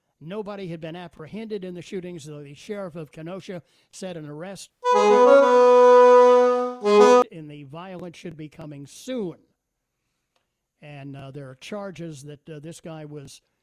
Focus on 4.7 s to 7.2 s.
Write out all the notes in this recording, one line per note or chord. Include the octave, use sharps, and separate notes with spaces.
B4
G#3 G#4
B3 B4
C#4 C#5
B3 B4
G#3 G#4
B3